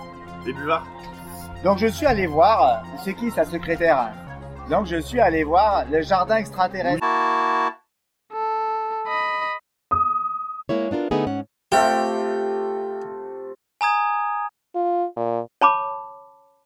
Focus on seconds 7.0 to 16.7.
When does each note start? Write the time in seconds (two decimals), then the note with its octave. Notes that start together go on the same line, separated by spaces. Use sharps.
7.01 A#3 E4 F#4 A5
8.33 A4
9.08 D#5 B5
9.91 D#6
10.69 G#3 A#3 E4 C#5
10.91 B3 D4 F4 A#4
11.11 D3 A3 B3 D#4 G#4
11.27 G#2 C#4 F#5
11.72 C3 A3 F4 G4
13.81 G#5 A#5 D#6 G#6
14.75 F4
15.16 A#2
15.61 C#5 A5 B5 D6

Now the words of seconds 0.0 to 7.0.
Les buvards. Donc je suis allé voir, c'est qui sa secrétaire Donc je suis allé voir le jardin extraterrestre.